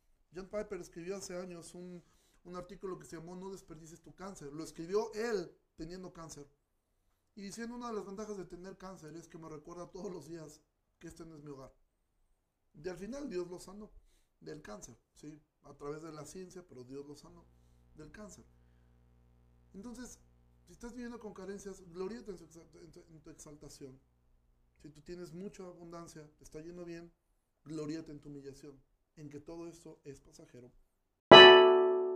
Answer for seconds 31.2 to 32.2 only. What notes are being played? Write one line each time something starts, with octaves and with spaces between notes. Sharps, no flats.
F#4 A4 D5 E5 G#5 B5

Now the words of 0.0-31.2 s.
John Piper escribió hace años un, artículo que se llamó No desperdices tu cáncer. Lo escribió él teniendo cáncer. Y diciendo una de las ventajas de tener cáncer es que me recuerda todos los días que este no es mi hogar. Y al final Dios lo sanó del cáncer, ¿sí? A través de la ciencia, pero Dios lo sanó del cáncer. Entonces, si estás viviendo con carencias, glorieta en, en, tu exaltación. Si tú tienes mucha abundancia, te está yendo bien, glorieta en tu humillación en que todo esto es pasajero,